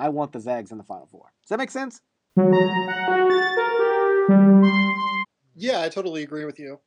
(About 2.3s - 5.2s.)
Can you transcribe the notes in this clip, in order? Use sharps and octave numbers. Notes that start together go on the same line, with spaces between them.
F#3
A#5
F#5
F#4
A6
A#4
G4
G3
C6
C6